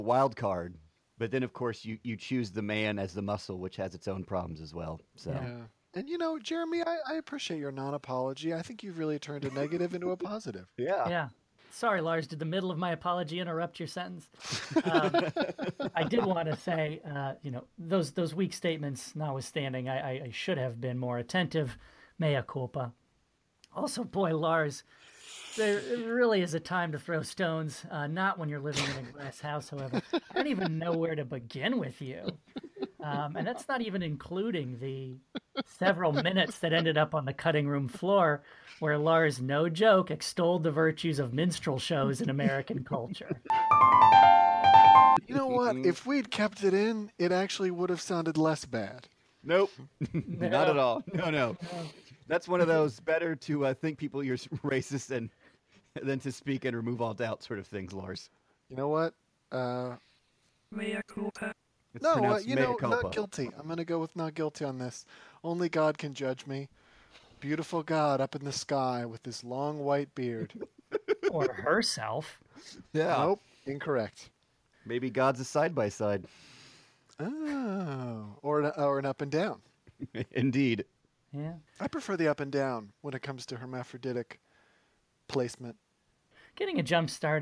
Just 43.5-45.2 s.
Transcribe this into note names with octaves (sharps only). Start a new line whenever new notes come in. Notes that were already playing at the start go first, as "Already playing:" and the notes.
Already playing: A5
D6
C6
B5
A5
G5
F5
G5
A5
G5
C6